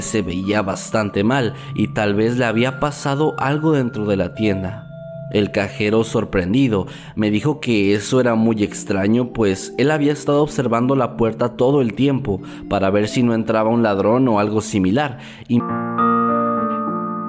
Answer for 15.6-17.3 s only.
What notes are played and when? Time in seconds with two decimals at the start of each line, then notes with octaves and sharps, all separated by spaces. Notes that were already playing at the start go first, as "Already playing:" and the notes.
Already playing: F3 A#3 D6
15.69 A#2
15.98 A#3 D#6
16.28 D4
16.57 A3
16.87 F3